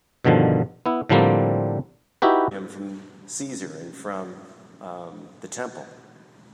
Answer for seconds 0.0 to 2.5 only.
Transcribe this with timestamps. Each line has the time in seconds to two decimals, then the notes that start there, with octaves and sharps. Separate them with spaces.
0.25 G2 B2 D3 D#3 F3
0.86 B3 E4
1.09 A2 D3 F3 G3 A#3 C4
2.22 D#4 E4 F#4 G4 B4